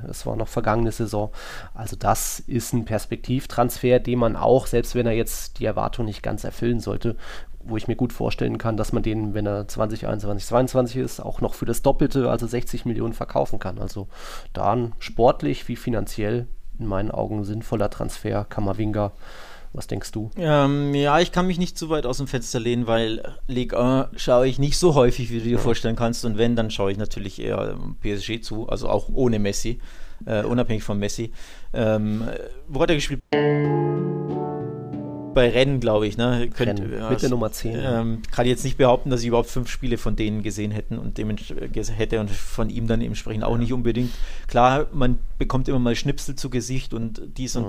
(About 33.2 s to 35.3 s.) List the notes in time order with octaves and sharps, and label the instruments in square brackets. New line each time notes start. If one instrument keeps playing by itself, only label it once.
[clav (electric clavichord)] D3 [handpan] A3
[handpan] F4 G#4
F#3
A3 D4 F#4 A4
B2
G#3 D4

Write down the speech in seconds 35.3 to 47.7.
Bei Rennen, glaube ich. Ne? Könnt, Rennen, ja, Mitte Nummer 10. Ähm, kann jetzt nicht behaupten, dass ich überhaupt fünf Spiele von denen gesehen hätten und hätte und von ihm dann entsprechend auch nicht unbedingt. Klar, man bekommt immer mal Schnipsel zu Gesicht und dies und mhm.